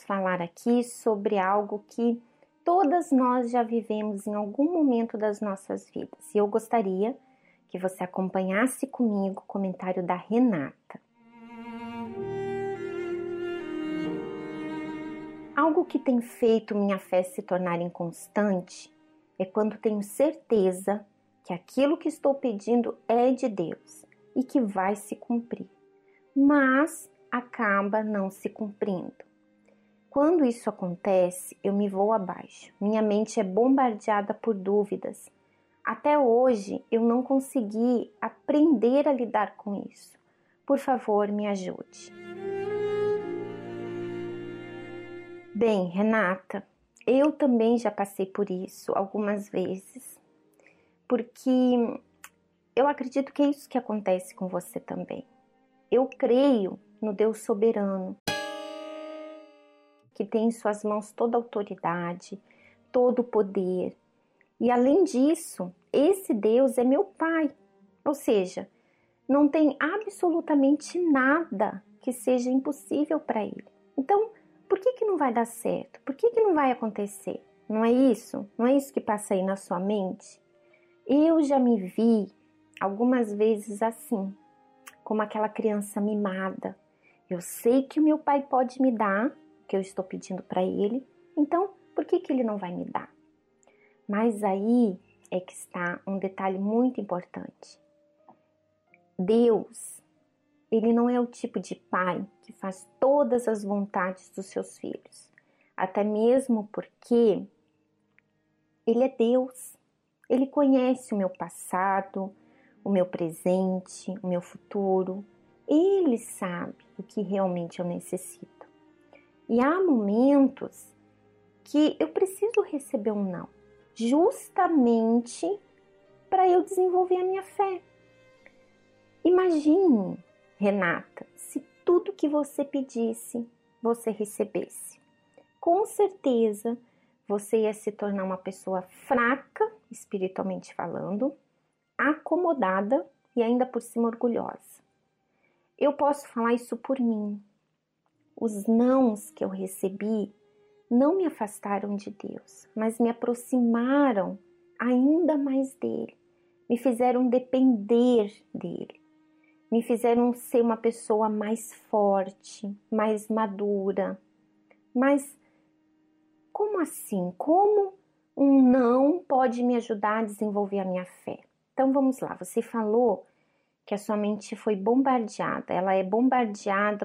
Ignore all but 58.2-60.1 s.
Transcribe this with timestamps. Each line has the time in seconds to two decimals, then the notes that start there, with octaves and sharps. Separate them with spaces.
58.28 D4 D#4 G#4 G#5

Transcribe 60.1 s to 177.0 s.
que tem em suas mãos toda a autoridade, todo o poder. E além disso, esse Deus é meu Pai, ou seja, não tem absolutamente nada que seja impossível para ele. Então, por que, que não vai dar certo? Por que, que não vai acontecer? Não é isso? Não é isso que passa aí na sua mente? Eu já me vi algumas vezes assim, como aquela criança mimada. Eu sei que o meu pai pode me dar, que eu estou pedindo para ele, então por que, que ele não vai me dar? Mas aí é que está um detalhe muito importante. Deus, ele não é o tipo de pai que faz todas as vontades dos seus filhos, até mesmo porque ele é Deus. Ele conhece o meu passado, o meu presente, o meu futuro. Ele sabe o que realmente eu necessito. E há momentos que eu preciso receber um não, justamente para eu desenvolver a minha fé. Imagine, Renata, se tudo que você pedisse você recebesse. Com certeza você ia se tornar uma pessoa fraca, espiritualmente falando, acomodada e ainda por cima orgulhosa. Eu posso falar isso por mim. Os nãos que eu recebi não me afastaram de Deus, mas me aproximaram ainda mais dele, me fizeram depender dele me fizeram ser uma pessoa mais forte, mais madura. Mas como assim? Como um não pode me ajudar a desenvolver a minha fé? Então vamos lá, você falou que a sua mente foi bombardeada, ela é bombardeada